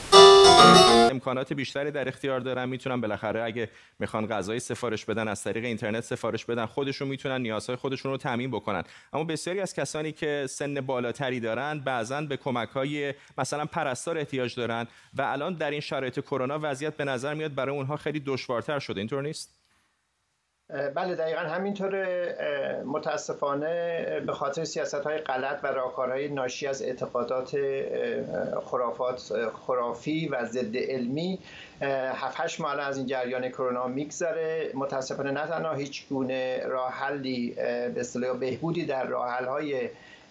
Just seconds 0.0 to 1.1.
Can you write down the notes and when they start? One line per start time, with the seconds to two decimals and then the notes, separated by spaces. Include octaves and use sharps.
0.12 G4 G#4 B4 D5 E5 F5
0.44 F4 B4 F#5 G#5
0.57 D3 F3 A#3 G#4 C#5
0.74 F#4 G#4 E5 C#6
0.87 A#2 F4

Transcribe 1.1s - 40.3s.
امکانات بیشتری در اختیار دارن. می‌تونن بالاخره اگه می‌خوان غذای سفارش بدن از طریق اینترنت سفارش بدن خودشون می‌تونن نیازهای خودشون رو تامین بکنن. اما بسیاری از کسانی که سن بالاتری دارن بعضا به کمک های مثلا پرستار احتیاج دارن و الان در این شرایط کرونا وضعیت به نظر میاد برای اونها خیلی دشوارتر شده. اینطور نیست؟ بله دقیقا همینطور متاسفانه به خاطر سیاست های غلط و راهکارهای ناشی از اعتقادات خرافات خرافی و ضد علمی هفت هشت ماه از این جریان کرونا میگذره. متاسفانه نه تنها هیچ گونه راه حلی به اصطلاح بهبودی در راه های